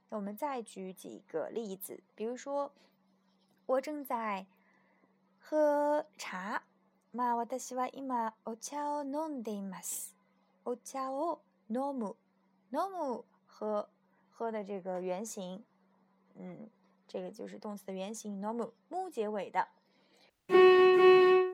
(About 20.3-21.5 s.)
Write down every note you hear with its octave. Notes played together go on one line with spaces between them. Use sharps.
F#4
F#4